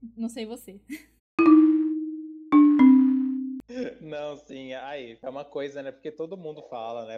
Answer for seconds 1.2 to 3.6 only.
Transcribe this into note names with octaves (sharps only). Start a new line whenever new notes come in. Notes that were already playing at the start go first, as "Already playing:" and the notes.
E4
D#4
D4
C4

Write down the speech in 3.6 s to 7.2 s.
Não, sim, aí é uma coisa, né? Porque todo mundo fala, né?